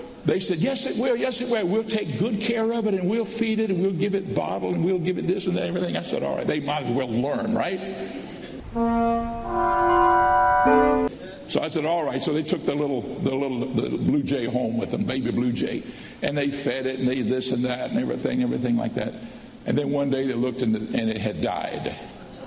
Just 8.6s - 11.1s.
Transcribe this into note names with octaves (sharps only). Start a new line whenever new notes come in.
A#3
G3 F4 F#5 B5
C6
C4 D4 A4